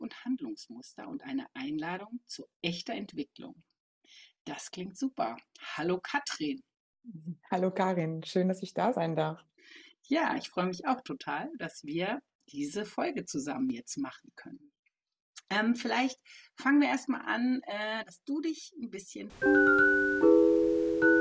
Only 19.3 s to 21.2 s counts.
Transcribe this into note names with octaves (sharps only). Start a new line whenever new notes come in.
D4 G4 C5 G6
F#6
F6
F#6
E4 G#4 B4
E4 G#4 B4 F#6